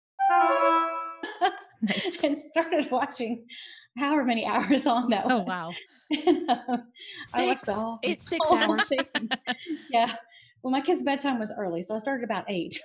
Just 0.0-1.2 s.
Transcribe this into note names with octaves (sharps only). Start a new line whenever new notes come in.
G5
F4
E4
C#5
E4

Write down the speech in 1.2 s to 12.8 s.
nice. and started watching however many hours long that oh, was. Oh wow! and, um, six. I watched the whole. It's six whole hours. yeah. Well, my kids' bedtime was early, so I started about eight.